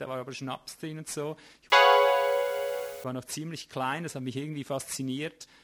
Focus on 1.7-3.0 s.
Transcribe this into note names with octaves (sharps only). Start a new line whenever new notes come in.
G#4 B4 C#5 F5 F#5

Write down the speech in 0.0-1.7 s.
da war aber Schnaps drin und so. Ich